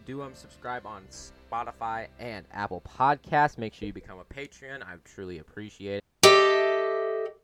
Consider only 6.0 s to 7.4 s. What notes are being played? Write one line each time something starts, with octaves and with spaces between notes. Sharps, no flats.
G4 A4 D#5 E5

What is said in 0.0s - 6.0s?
do them. Subscribe on Spotify and Apple Podcasts. Make sure you become a Patreon. I truly appreciate